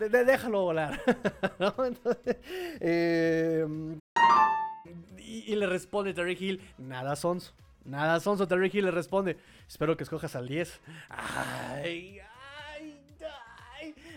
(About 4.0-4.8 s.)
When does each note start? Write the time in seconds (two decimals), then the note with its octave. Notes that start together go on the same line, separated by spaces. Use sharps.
4.16 A#5
4.23 C6
4.30 D6
4.36 A5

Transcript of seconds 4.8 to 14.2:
y, y le responde Terry Hill, nada sonso. Nada sonso, Terry Hill le responde, espero que escojas al 10. Ay, ay, ay,